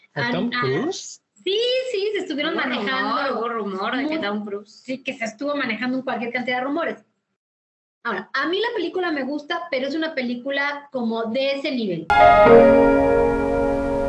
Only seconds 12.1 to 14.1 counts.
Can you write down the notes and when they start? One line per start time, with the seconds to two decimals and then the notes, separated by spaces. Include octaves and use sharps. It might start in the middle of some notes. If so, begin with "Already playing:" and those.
Already playing: C#3 F5 G#5
12.20 D#5
12.45 C#3 A#3 C#4 A#4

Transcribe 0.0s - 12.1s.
¿A Tom Cruise? Sí, sí, se estuvieron Hubo manejando. rumor, hubo rumor de que Tom Cruise. Sí, que se estuvo manejando en cualquier cantidad de rumores. Ahora, a mí la película me gusta, pero es una película como de ese nivel,